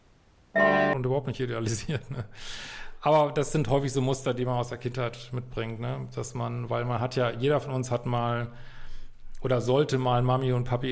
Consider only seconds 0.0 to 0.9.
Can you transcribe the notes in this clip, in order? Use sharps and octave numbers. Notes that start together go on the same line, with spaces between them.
D2 G3 E5 C6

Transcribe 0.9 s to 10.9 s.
und überhaupt nicht idealisiert, ne? Aber das sind häufig so Muster, die man aus der Kindheit mitbringt, ne? Dass man, weil man hat ja, jeder von uns hat mal oder sollte mal Mami und Papi